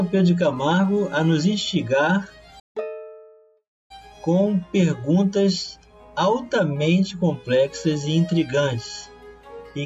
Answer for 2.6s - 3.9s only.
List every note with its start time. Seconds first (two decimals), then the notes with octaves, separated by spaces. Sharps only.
2.76 A4 D#5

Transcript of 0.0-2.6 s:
Pedro Camargo a nos instigar